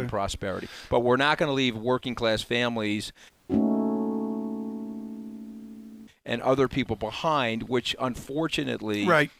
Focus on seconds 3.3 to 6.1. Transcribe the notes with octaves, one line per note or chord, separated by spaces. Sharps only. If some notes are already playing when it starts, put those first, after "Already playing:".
A3 A#3 C#4 D#4 F#4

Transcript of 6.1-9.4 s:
and other people behind, which unfortunately, Right.